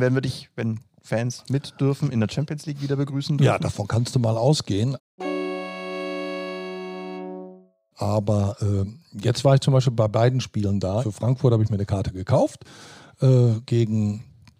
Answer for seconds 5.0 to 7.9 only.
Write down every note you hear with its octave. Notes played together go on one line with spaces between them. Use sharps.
F#3 D4 F#4 C#5 E5